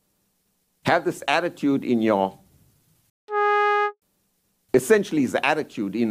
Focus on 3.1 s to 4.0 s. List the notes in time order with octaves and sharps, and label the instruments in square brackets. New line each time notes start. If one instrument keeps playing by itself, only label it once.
[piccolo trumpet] G#4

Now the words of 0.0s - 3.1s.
Have this attitude in your